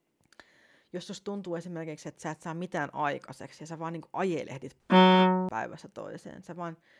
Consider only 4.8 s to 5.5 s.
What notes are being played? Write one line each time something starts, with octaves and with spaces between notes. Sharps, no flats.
F#3